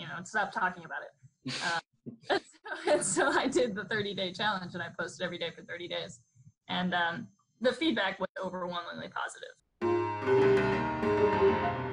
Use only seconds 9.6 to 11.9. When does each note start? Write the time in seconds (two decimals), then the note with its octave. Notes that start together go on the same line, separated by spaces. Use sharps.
9.82 G#2 F4
10.22 C3
10.27 B2 G4
10.37 D3
10.42 C2 C3
10.57 C2 C3
10.72 D#2 D#3
11.02 G#2 G#3
11.17 G2 G3 G#4
11.32 F2 F3
11.40 G4
11.48 D2 D3
11.63 B2 F5
11.75 C3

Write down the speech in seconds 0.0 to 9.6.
You know, and stop talking about it." Uh, and, so, and so I did the 30 day challenge, and I posted every day for 30 days. And um, the feedback was overwhelmingly positive.